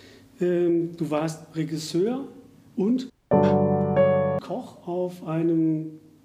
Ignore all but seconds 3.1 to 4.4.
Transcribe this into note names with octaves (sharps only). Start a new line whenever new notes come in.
G2 D3 F#3 D5
C#5